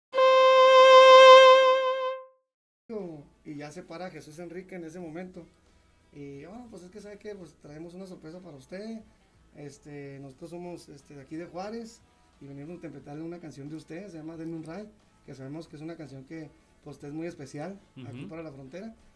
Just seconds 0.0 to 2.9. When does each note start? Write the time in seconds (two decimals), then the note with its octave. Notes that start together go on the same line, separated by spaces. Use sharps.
0.15 C5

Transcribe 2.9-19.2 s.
O, y ya se para Jesús Enrique en ese momento. Y bueno, pues es que sabe que pues traemos una sorpresa para usted. Este, nosotros somos este, de aquí de Juárez y venimos a interpretarle una canción de usted, se llama Denme un Ray, que sabemos que es una canción que pues usted es muy especial aquí para la frontera.